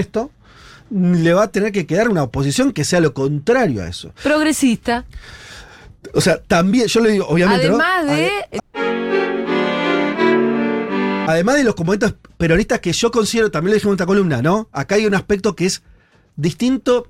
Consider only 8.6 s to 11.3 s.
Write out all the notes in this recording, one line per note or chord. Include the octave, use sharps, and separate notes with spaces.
F#3 A#3 C#4 G#4 A#4
G4 A4
F3 G#3 B3 D4 F#4 G#4
F4 G4
D3 F#3 A#3 E4 F#4
D4
G3 B3 D4